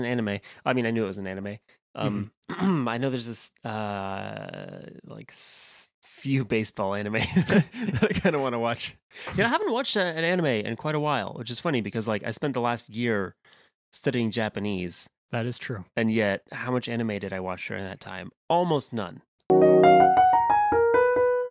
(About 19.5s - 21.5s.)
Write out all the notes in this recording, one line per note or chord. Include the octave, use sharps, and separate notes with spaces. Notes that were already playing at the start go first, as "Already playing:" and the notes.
Already playing: D#3 F#3 C#4 F#4
D#5
F5
F#5
F#5
A#5
G#5
A#4
B4
B4